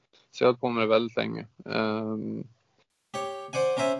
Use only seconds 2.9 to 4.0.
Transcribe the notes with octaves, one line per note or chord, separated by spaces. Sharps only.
G4 C#5
C5 D5 F#5 G#5
C#4 A#4 C5 E5 G#5